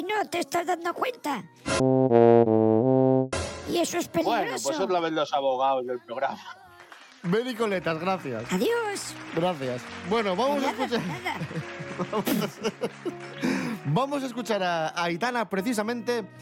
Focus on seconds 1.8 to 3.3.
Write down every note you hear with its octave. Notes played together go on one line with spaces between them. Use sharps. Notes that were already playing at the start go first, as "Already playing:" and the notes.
Already playing: C3
A#2
A2
C3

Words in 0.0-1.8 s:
no te estás dando cuenta.